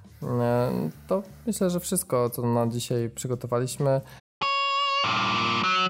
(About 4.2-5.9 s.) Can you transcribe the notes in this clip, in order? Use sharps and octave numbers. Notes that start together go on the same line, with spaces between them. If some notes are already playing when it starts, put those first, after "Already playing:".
C#5
G2 A#2
F#3